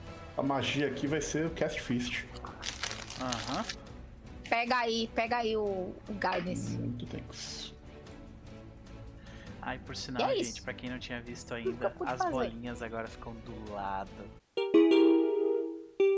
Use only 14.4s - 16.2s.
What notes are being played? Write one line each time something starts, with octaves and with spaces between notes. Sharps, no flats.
G4 A#4
E4 G#4
G4 A#4
G4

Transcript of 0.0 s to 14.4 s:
A magia aqui vai ser o Cast Fist. Aham. Pega aí, pega aí o, o Guidance. Muito thanks. Ai, por sinal, é gente, pra quem não tinha visto ainda, as fazer. bolinhas agora ficam do lado.